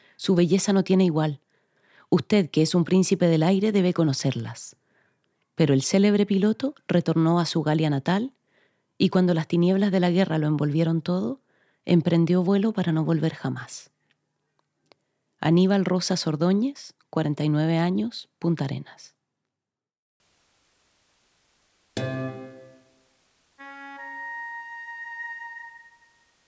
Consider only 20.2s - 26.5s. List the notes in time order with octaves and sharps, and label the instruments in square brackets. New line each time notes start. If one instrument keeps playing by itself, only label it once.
[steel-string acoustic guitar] C3
[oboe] C#4
A#5